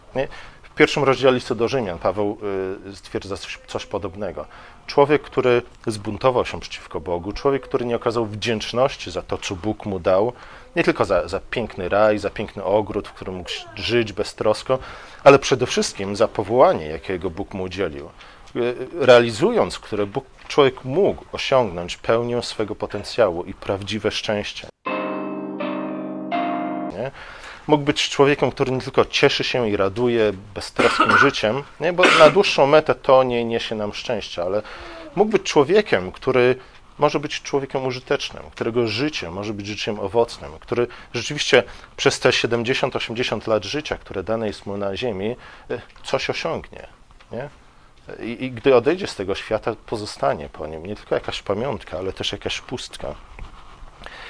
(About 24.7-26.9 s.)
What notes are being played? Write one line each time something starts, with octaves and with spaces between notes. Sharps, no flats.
D3 G3 C4 D#4 C5
D3 G3 C4 D#4 D5
G2 D3 F3 C4 D#4 F5